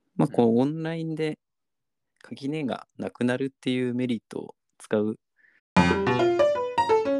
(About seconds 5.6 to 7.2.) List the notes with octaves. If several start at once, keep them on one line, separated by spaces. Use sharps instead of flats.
F2
G3
B2
F4
D5
B4
A#5
A4
C#4